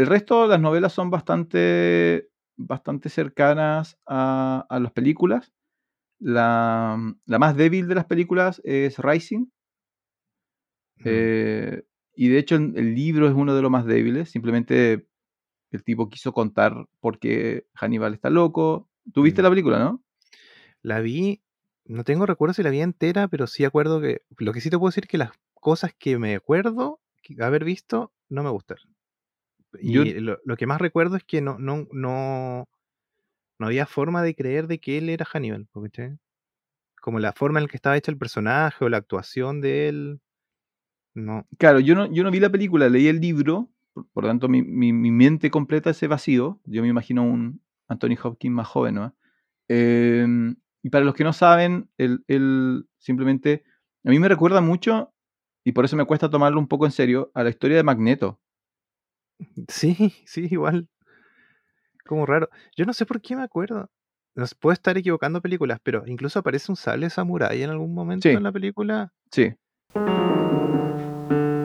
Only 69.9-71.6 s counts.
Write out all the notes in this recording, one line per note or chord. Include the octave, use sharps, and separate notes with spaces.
G#3
F#3
F3
D#3
D#3
D3
D#3
D3
D3